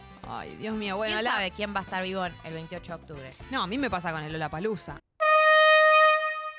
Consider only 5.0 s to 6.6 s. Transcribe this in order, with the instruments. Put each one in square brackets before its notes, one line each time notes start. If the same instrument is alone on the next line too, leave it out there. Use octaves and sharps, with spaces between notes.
[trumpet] D#5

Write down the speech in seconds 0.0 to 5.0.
Ay, Dios mío. Bueno, ¿Quién la- sabe quién va a estar vivo el 28 de octubre? No, a mí me pasa con el Lollapalooza.